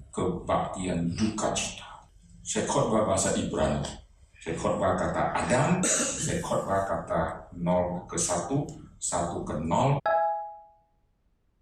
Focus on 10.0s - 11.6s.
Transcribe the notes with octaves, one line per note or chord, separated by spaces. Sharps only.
E5 G#5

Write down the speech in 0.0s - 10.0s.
kebaktian duka cita. Saya khotbah bahasa Ibrani khotbah kata Adam, khotbah kata 0 ke 1, 1 ke 0,